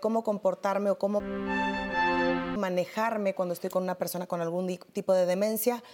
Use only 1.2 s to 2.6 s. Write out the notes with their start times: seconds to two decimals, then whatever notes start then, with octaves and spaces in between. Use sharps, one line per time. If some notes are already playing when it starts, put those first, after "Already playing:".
Already playing: G3 C4
1.49 A5
1.90 F3 C4 A5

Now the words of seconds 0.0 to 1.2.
cómo comportarme o cómo